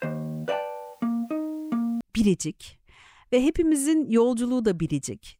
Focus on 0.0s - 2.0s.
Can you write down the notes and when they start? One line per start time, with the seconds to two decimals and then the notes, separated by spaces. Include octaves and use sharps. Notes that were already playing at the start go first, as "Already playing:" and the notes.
0.02 D#2 C5
0.48 B4 D5 E5 G5 A5
1.02 A#3
1.31 D#4
1.72 A#3